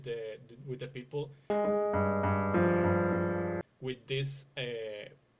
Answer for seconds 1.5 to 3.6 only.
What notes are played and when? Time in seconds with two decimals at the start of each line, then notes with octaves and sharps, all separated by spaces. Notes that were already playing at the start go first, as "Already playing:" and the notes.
Already playing: G#3
1.65 G#3
1.93 G2
2.23 G2
2.54 F3
2.84 G2
3.13 F3